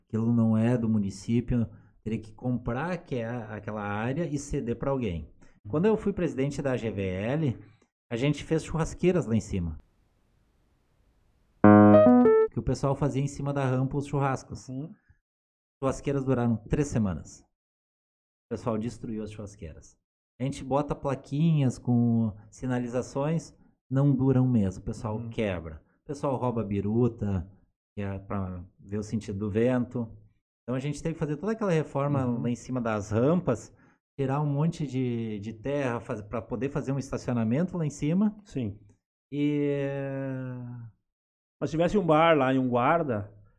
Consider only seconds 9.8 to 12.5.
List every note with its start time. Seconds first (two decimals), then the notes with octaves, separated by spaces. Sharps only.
11.64 G#2
11.94 D#5
12.06 B3
12.25 A4